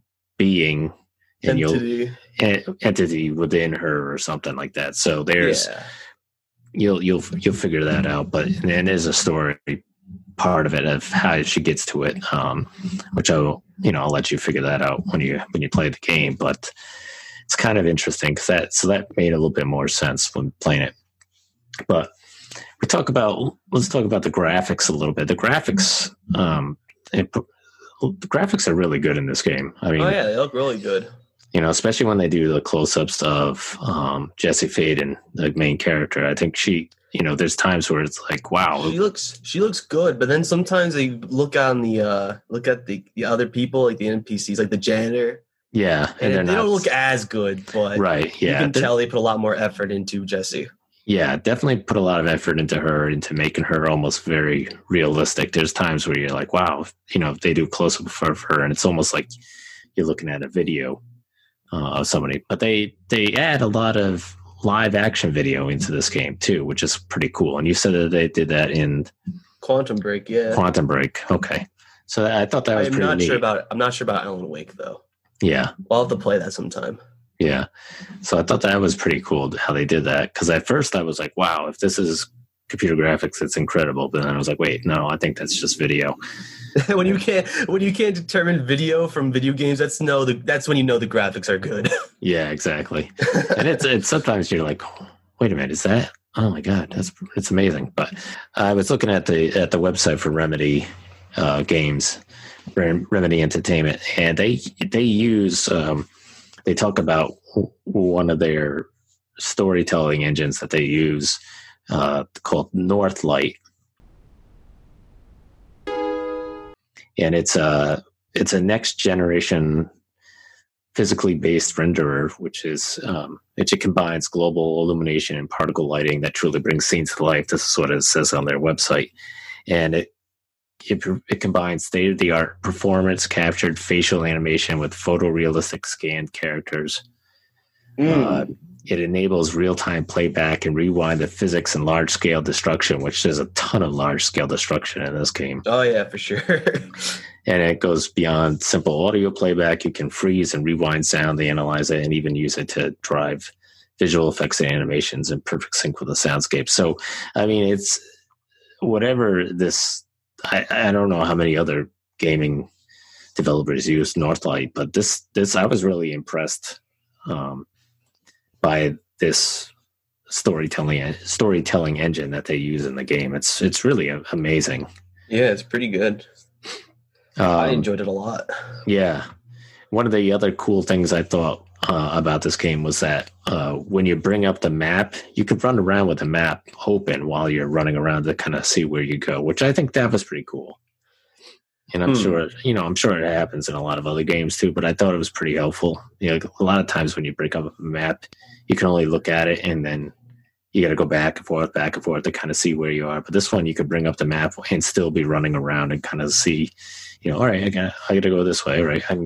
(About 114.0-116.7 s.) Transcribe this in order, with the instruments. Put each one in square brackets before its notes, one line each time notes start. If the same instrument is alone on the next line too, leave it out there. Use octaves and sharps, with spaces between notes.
[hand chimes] D#4 B4 [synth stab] G#4